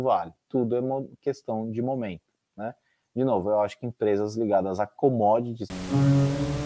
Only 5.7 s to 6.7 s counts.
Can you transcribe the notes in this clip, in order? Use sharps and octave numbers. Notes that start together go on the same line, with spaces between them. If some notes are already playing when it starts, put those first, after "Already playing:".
Already playing: F#2
C#3
C2 D3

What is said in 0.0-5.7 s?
vale. Tudo é uma questão de momento, né? De novo, eu acho que empresas ligadas a commodities,